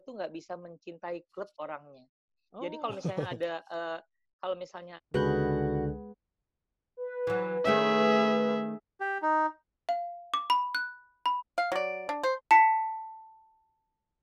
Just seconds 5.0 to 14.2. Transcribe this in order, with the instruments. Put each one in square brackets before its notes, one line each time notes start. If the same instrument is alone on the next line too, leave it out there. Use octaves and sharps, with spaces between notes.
[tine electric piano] C#2 F#6 G6 [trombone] D3 [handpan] G#3 G#4 B4 [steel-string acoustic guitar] F#4
[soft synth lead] B4
[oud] E3 F#3
[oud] D#3 A3 C#4 [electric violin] G#4 E5
[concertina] G4
D#4
[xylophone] F5
D6
B5
F#6
B5
[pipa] F5
F#3 D5
D4
C5
[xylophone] A5 B6 C#7